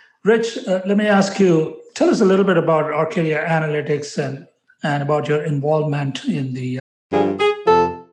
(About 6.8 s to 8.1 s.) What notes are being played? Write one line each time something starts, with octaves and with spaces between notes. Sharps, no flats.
G2 D3 F3 G#4
G#4
F2 C3 F3 A4